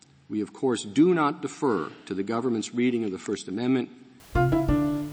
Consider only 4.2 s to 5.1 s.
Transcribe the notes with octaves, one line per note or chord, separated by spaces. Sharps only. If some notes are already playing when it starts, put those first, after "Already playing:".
C3 F4
C#3 E4
D3 D4